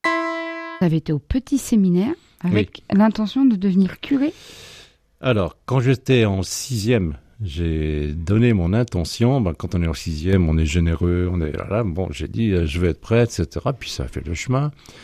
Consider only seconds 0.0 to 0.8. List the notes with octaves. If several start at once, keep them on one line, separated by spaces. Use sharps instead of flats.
E4 C6 B6